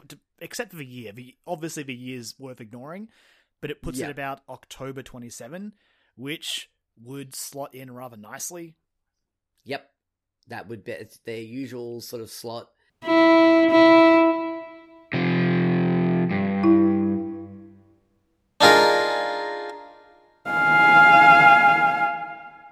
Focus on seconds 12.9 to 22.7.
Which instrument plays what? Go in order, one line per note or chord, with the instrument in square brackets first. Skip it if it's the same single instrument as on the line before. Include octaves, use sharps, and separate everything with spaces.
[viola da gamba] E4
E4
[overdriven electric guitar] C3 F3
G2
[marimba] E4
[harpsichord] D4 D#4 F4 G#4 A#4
[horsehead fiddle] F5 G#5